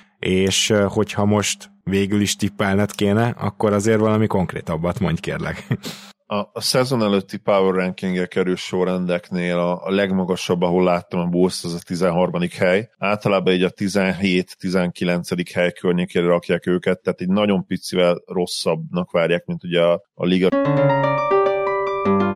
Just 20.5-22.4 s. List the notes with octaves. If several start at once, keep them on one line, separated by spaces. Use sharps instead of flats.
C#4
D3
C#3
A#5
D5
D6
G4
D5
B5
D6
G2
F4